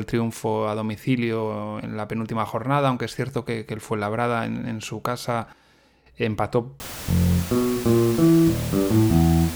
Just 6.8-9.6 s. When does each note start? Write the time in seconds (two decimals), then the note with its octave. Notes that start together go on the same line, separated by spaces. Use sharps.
7.08 F1
7.51 B2
7.86 A#2
8.18 E3
8.47 D#1
8.73 G2
8.90 A2
9.10 E2